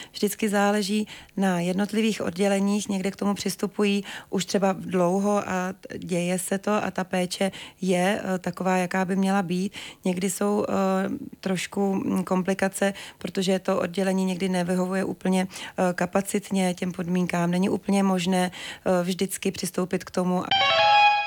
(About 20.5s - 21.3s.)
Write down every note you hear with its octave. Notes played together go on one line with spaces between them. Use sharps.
G5
C#5
E5
G#5